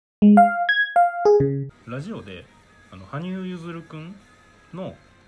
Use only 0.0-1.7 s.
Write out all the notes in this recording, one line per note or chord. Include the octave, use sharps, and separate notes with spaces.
G#3
F5
G#6
F5
G#4
C#3